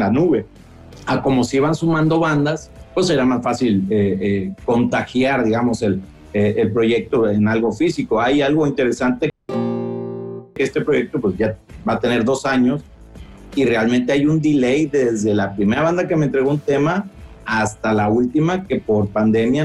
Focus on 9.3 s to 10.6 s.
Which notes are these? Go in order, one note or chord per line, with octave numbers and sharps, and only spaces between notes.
A#2 F3 G4